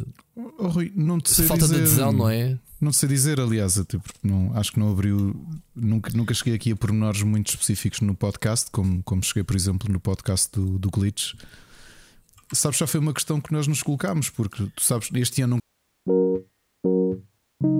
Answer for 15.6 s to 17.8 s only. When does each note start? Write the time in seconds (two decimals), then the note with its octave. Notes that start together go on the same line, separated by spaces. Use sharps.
16.07 F#3 C#4 F#4 A#4
16.84 F#3 C#4 F#4 A#4
17.61 C#3 F#3 D#4